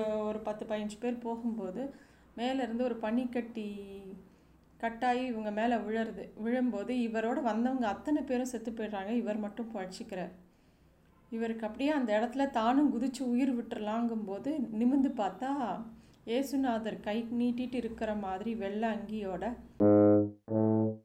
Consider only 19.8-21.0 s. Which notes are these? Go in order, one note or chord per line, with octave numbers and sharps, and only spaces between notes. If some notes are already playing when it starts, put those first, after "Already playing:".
Already playing: G#2
A2